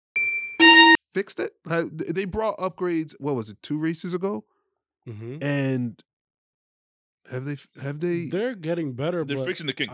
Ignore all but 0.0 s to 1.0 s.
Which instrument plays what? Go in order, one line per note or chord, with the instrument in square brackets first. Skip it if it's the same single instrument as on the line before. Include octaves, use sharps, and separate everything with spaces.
[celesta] D7
[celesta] E4 [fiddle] A#5